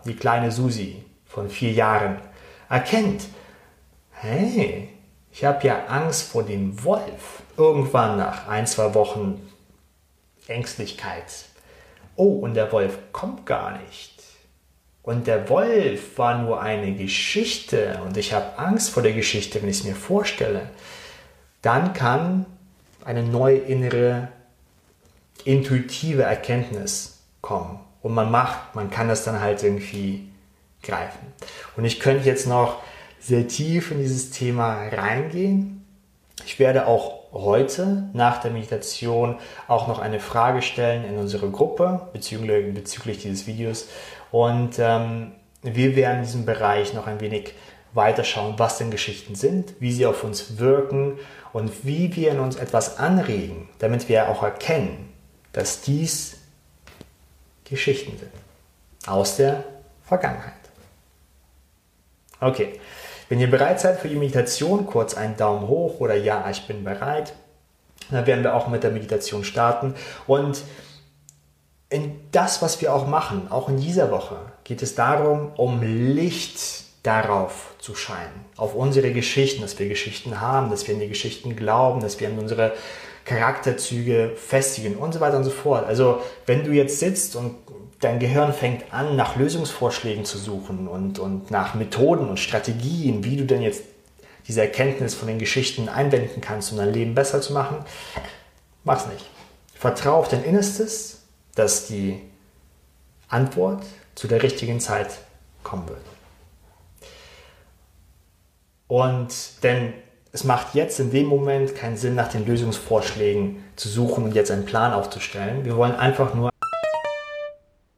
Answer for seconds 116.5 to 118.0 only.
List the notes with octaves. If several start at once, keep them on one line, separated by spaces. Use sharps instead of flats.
E6
E5
D#5
A#5
D5